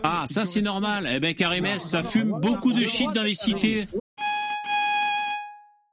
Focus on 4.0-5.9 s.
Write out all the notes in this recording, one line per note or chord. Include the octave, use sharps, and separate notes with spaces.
G#5
G#5